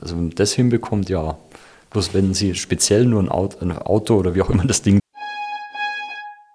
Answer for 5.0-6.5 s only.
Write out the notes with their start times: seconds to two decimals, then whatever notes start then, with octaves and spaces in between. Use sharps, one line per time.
5.18 G#5
5.73 G#5